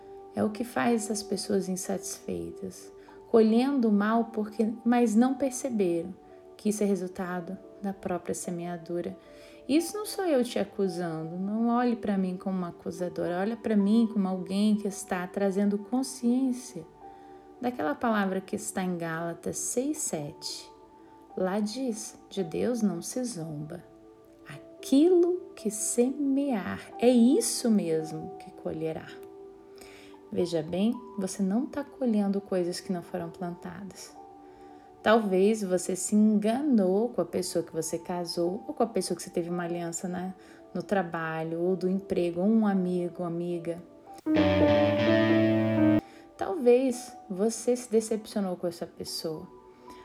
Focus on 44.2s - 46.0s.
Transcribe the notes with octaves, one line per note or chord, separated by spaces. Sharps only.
D#4
F#2 D4
D4
G#2
A2
E4
E4
D#4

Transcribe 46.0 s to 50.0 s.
Talvez você se decepcionou com essa pessoa.